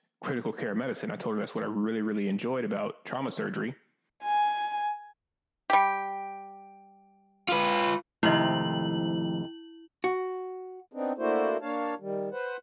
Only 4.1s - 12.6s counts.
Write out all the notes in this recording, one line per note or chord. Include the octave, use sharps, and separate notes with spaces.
G#5
G3 G4
F4 B4
F2 G#2 C3 D#3 F3 A3 E4 F#7
F#4
B3 C4 D4 D#4
A3 A#3 D4 E4 F#4 C5
A#3 D4 C#5 F5 A5
D#3 G3
B4 C5 F#5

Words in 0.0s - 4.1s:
critical care medicine. I told her that's what I really, really enjoyed about trauma surgery.